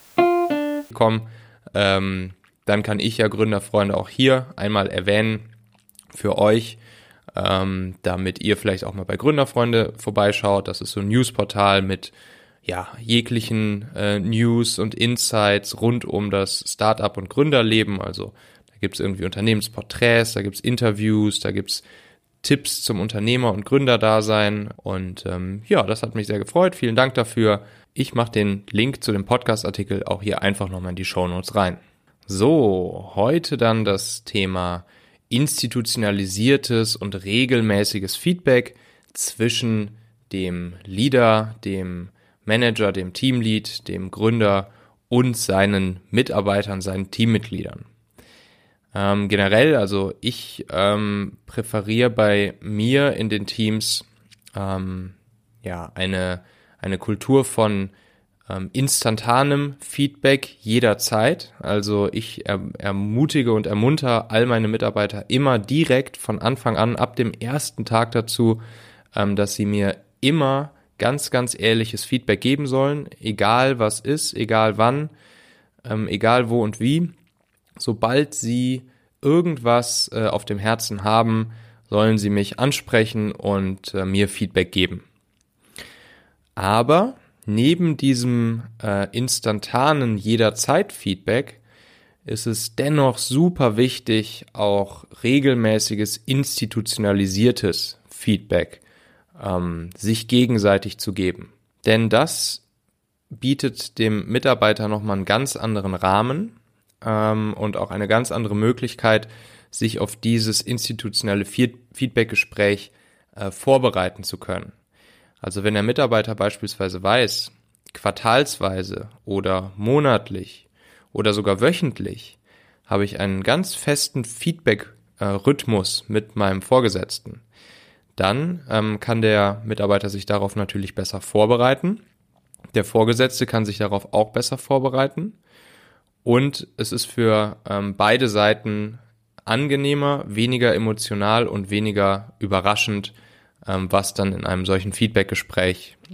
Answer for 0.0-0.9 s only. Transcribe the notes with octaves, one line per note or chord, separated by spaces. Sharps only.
F4
D4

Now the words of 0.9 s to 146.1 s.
komm, ähm, dann kann ich ja Gründerfreunde auch hier einmal erwähnen für euch, ähm, damit ihr vielleicht auch mal bei Gründerfreunde vorbeischaut. Das ist so ein Newsportal mit ja, jeglichen äh, News und Insights rund um das Startup und Gründerleben. Also da gibt's irgendwie Unternehmensporträts, da gibt's Interviews, da gibt's Tipps zum Unternehmer- und Gründerdasein. Und ähm, ja, das hat mich sehr gefreut. Vielen Dank dafür. Ich mache den Link zu dem Podcast-Artikel auch hier einfach nochmal in die Show Notes rein. So, heute dann das Thema institutionalisiertes und regelmäßiges Feedback zwischen dem Leader, dem Manager, dem Teamlead, dem Gründer und seinen Mitarbeitern, seinen Teammitgliedern. Ähm, generell, also ich ähm, präferiere bei mir in den Teams ähm, ja eine eine Kultur von ähm, instantanem Feedback jederzeit. Also ich er, ermutige und ermunter all meine Mitarbeiter immer direkt von Anfang an ab dem ersten Tag dazu, ähm, dass sie mir immer ganz, ganz ehrliches Feedback geben sollen, egal was ist, egal wann, ähm, egal wo und wie. Sobald sie irgendwas äh, auf dem Herzen haben, sollen sie mich ansprechen und äh, mir Feedback geben. Aber neben diesem äh, instantanen jederzeit-Feedback ist es dennoch super wichtig, auch regelmäßiges institutionalisiertes Feedback ähm, sich gegenseitig zu geben. Denn das bietet dem Mitarbeiter nochmal einen ganz anderen Rahmen ähm, und auch eine ganz andere Möglichkeit, sich auf dieses institutionelle Feedbackgespräch äh, vorbereiten zu können. Also wenn der Mitarbeiter beispielsweise weiß, quartalsweise oder monatlich oder sogar wöchentlich habe ich einen ganz festen Feedback-Rhythmus äh, mit meinem Vorgesetzten dann ähm, kann der Mitarbeiter sich darauf natürlich besser vorbereiten. Der Vorgesetzte kann sich darauf auch besser vorbereiten. Und es ist für ähm, beide Seiten angenehmer, weniger emotional und weniger überraschend, ähm, was dann in einem solchen Feedbackgespräch